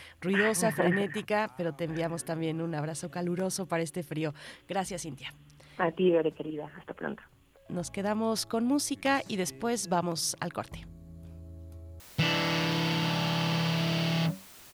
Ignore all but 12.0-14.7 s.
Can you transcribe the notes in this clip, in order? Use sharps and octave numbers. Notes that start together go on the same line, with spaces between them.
E3 D4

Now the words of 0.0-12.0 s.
ruidosa, frenética, pero te enviamos también un abrazo caluroso para este frío. Gracias, Cintia. A ti, Bere, querida. Hasta pronto. Nos quedamos con música y después vamos al corte.